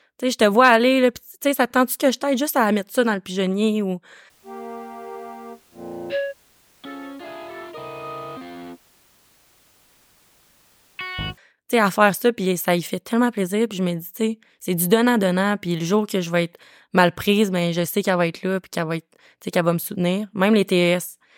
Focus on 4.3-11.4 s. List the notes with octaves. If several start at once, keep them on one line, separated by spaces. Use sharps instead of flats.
A#3 G4
F2 A#2
C#5
F3 C#4 G#4 A4
D4 F4 G#4 E5
E4 G4 A4
D2 E4 A#4 D#5 D#6
C4 F4
F#4
G#1 F2